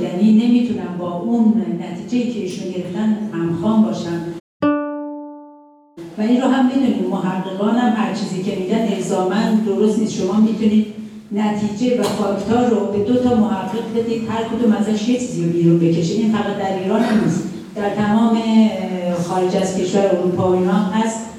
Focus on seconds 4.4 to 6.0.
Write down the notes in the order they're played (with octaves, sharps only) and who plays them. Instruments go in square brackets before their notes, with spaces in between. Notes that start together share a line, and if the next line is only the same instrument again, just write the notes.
[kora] D4